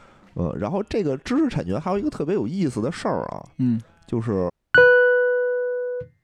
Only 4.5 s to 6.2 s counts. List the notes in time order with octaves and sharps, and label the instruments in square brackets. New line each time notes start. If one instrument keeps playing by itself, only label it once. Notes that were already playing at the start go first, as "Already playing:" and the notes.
[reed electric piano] B4 F#6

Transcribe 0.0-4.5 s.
嗯，然后这个知识产权还有一个特别有意思的事儿啊，嗯，就是